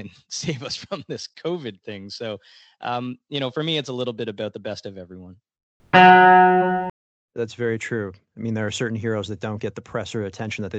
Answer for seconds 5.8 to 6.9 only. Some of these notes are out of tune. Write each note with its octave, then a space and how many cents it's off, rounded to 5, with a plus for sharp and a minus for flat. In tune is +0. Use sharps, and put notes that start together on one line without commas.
F#3 -20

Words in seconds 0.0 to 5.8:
and save us from this COVID thing. So, um, you know, for me, it's a little bit about the best of everyone.